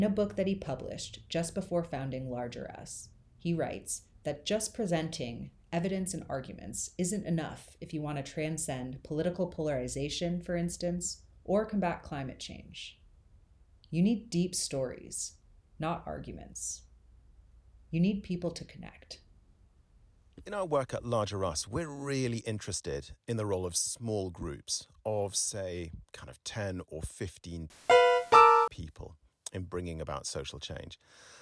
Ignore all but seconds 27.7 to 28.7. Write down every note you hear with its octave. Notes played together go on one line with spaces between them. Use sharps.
B4 F5
A#4 A5 D6 E6